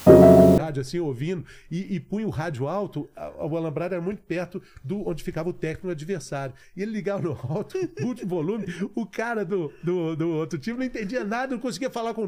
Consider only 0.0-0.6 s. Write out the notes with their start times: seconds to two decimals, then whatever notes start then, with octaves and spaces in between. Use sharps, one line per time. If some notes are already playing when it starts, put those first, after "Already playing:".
0.06 F2 C#3 F#3 D#5
0.22 E5
0.37 E5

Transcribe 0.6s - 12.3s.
o rádio assim, ouvindo. E, e punha o rádio alto. a- O alambrado era muito perto do onde ficava o técnico adversário. E ele ligava no alto, último volume. O cara do, do, do outro time não entendia nada, não conseguia falar com o